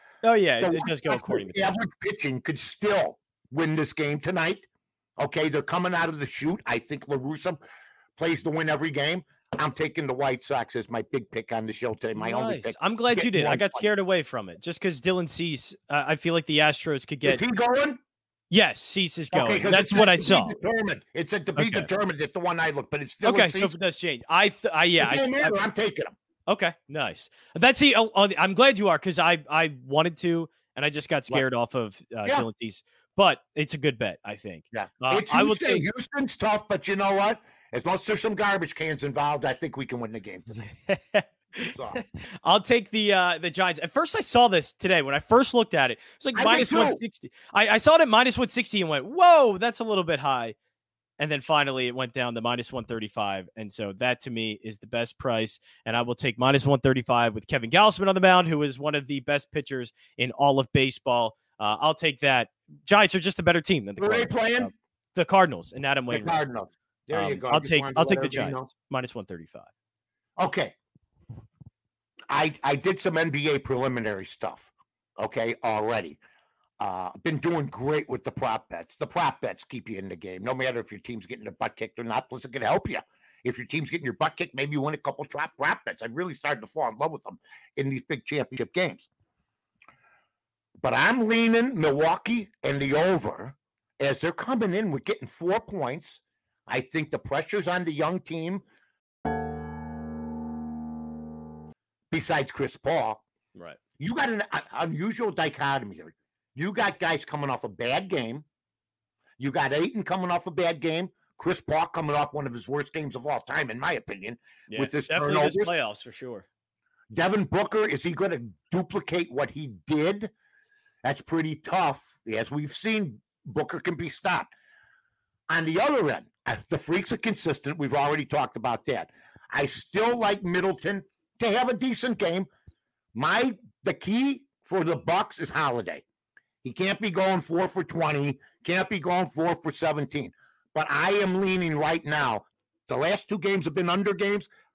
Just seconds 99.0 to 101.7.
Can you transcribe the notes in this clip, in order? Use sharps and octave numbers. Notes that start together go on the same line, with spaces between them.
D#2 A4 F5 F#5 G#6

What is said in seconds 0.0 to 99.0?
Oh yeah, so it, does go according to average pitching could still win this game tonight. Okay, they're coming out of the shoot. I think La Russa plays to win every game. I'm taking the White Sox as my big pick on the show today. My nice. only pick. I'm glad you did. I got scared away from it just because Dylan Cease. Uh, I feel like the Astros could get. Is he going? Yes, Cease is going. Okay, That's what I saw. Determined. It's at to be okay. determined at the one I look, but it's still okay. So it does change, I, th- I yeah, I, I, am taking them. Okay, nice. That's the. Oh, oh, I'm glad you are because I I wanted to, and I just got scared what? off of uh, yeah. Dylan Cease. But it's a good bet, I think. Yeah, uh, it's I will say Houston's tough, but you know what? As long as there's some garbage cans involved, I think we can win the game today. I'll take the uh the Giants. At first, I saw this today when I first looked at it. It's like minus one sixty. I, I saw it at minus one sixty and went, "Whoa, that's a little bit high." And then finally, it went down to minus one thirty five, and so that to me is the best price. And I will take minus one thirty five with Kevin Gausman on the mound, who is one of the best pitchers in all of baseball. Uh, I'll take that. Giants are just a better team than the. Are playing? Uh, the Cardinals and Adam Wayne. The Cardinals. There um, you go. I'll take I'll take the Giants minus one thirty five. Okay, I I did some NBA preliminary stuff. Okay, already. Uh, been doing great with the prop bets. The prop bets keep you in the game, no matter if your team's getting their butt kicked or not. Plus, it can help you. If your team's getting your butt kicked, maybe you win a couple trap prop bets. I really started to fall in love with them in these big championship games. But I'm leaning Milwaukee and the over as they're coming in We're getting four points. I think the pressure's on the young team,